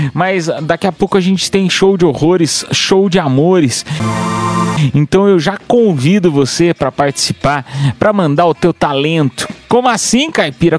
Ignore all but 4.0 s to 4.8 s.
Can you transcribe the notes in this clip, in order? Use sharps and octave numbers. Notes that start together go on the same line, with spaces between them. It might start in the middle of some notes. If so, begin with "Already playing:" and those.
Already playing: A2 F3 A3 C6 D6
A#5 C6